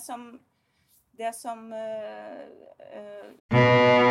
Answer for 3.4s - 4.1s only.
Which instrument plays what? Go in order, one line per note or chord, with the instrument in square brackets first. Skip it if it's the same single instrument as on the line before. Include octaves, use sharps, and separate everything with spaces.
[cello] B2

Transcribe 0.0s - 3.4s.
som det som øh, øh,